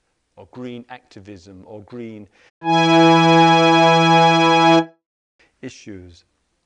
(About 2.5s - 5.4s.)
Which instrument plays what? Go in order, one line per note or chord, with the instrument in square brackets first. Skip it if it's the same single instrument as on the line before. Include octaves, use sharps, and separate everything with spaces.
[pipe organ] E3 E4 G#5